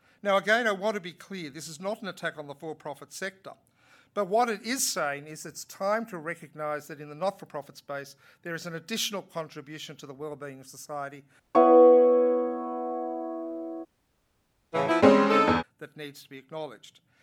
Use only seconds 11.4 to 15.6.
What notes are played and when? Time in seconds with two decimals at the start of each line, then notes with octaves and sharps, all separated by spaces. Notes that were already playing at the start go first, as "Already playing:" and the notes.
11.55 B3 E4 C#5
14.74 A2 C#3 E3
14.89 F3 B3 E4
15.02 E2 G3 G#3 C4 C#4
15.30 D3 D#4 A4
15.47 E2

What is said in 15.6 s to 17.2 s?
that needs to be acknowledged.